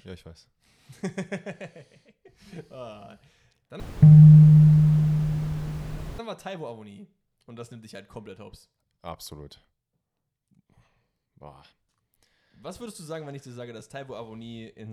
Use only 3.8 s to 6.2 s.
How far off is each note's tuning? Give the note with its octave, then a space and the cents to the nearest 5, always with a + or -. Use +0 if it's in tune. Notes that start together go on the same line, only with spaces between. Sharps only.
D#3 -30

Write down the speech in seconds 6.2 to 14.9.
haben wir Taibo Avoni. Und das nimmt dich halt komplett hops. Absolut. Boah. Was würdest du sagen, wenn ich dir sage, dass Taibo Avoni in